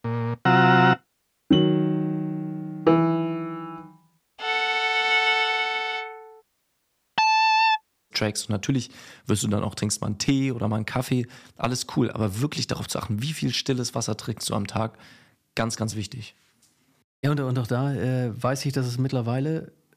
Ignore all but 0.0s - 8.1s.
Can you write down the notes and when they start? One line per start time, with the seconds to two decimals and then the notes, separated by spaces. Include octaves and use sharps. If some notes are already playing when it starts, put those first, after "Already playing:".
0.04 A#2
0.45 C3 F#3 F4 F#5 A#5 E6
1.50 D#3 F#3 F#7
2.87 E3
4.41 A4 F#5
7.18 A5